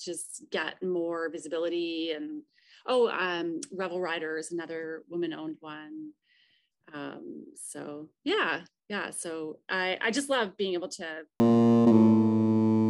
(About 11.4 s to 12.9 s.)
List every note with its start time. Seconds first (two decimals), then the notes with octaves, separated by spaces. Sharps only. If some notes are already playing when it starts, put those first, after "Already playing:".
Already playing: A#2
11.86 A#2
11.91 A2